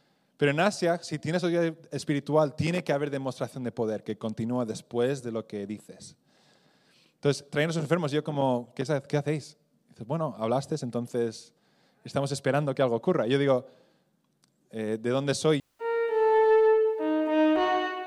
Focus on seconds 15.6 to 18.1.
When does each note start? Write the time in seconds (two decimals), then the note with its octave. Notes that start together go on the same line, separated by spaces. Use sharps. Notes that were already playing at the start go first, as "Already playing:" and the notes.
15.81 A#4
16.11 A4
17.00 D#4
17.29 D#4
17.58 F#4